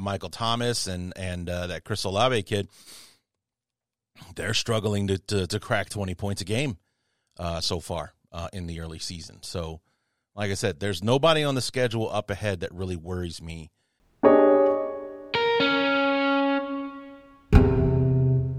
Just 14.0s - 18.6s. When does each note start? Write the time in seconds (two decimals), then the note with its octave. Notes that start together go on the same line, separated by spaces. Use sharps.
14.23 D4 G4 G#4 C#5 D#5
15.35 A#4
15.60 C#4
17.53 E2 C3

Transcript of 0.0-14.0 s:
Michael Thomas, and and uh, that Chris Olave kid. They're struggling to to, to crack twenty points a game uh, so far uh, in the early season. So, like I said, there's nobody on the schedule up ahead that really worries me.